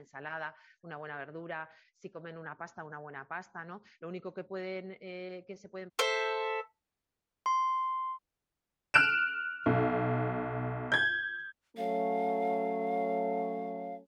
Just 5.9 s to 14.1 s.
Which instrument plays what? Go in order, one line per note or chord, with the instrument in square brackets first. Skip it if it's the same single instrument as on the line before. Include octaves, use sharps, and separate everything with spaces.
[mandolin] A4 C5 E5
[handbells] C6
[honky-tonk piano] F6 F#6 D7 E7
B1
G6 G#6
[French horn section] F#3 A3 C#4 [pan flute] F5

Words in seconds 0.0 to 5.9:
ensalada, una buena verdura. Si comen una pasta, una buena pasta, ¿no? Lo único que pueden, eh, que se pueden